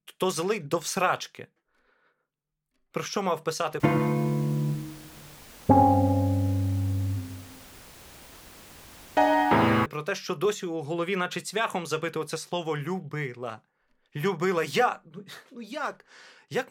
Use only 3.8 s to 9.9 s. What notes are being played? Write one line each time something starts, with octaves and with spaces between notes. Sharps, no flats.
D3 A3 D#4 F4 B4 F5
G2 C4 C#4
D4 D#5 F#5 G#5 A#5
E2 A2 C3 E3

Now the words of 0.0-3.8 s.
то злить до всрачки. Про що мав писати?